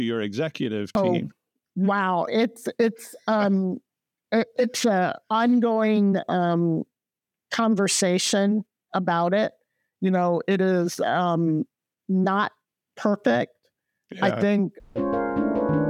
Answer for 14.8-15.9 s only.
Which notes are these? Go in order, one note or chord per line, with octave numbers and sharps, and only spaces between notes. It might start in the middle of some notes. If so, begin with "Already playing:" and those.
G#3 C#4 F4 C5 C#5
A#4 F5
G#3 A3 C#4 D4 E4
B4 C#5
D#3 D4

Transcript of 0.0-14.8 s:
your executive oh, team? wow, it's it's um it's a ongoing um conversation about it. You know, it is um not perfect. Yeah. I think